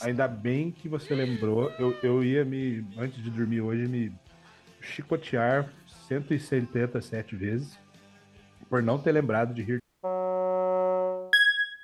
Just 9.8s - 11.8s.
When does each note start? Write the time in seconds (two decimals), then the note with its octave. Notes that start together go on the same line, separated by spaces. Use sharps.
10.04 F#3
11.33 G#6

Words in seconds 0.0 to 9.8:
ainda bem que você lembrou. Eu, eu ia me, antes de dormir hoje, me chicotear 177 vezes por não ter lembrado de Here